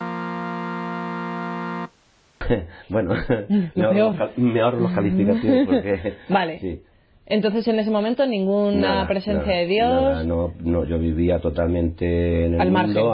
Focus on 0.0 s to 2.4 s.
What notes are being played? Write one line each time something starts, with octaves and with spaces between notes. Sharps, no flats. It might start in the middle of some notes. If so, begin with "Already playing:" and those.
F3 A#3